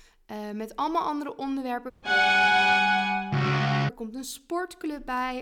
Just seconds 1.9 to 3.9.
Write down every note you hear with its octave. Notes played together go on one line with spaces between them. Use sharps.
G3 F#5 G#5
C#2 F#4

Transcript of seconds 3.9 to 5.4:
Er komt een sportclub bij.